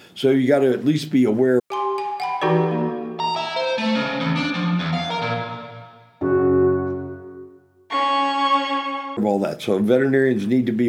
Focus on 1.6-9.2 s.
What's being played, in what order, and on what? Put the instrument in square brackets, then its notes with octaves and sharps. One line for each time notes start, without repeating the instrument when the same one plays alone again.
[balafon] G4 G#5 C6
G#5
F#5 G5 B5
E3 D#4 F#4 G4 A4 D5
A#3
[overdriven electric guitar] A#5
E4
C5
A3
C#3
E2
D4
F3
E2
F5
A#4
A#2
[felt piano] F#2 C#3 [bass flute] F#4
[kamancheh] C#4 C#6